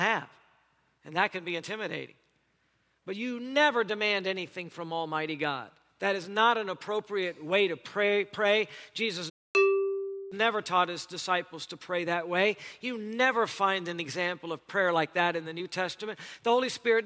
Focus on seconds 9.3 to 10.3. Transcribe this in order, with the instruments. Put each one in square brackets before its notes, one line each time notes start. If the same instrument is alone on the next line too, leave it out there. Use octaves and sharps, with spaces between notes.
[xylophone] G4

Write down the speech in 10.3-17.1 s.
never taught his disciples to pray that way. You never find an example of prayer like that in the New Testament. The Holy Spirit